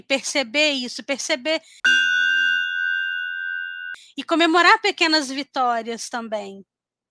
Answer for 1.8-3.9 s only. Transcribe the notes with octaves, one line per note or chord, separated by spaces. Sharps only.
F#6 G6 F7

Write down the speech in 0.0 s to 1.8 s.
E perceber isso, perceber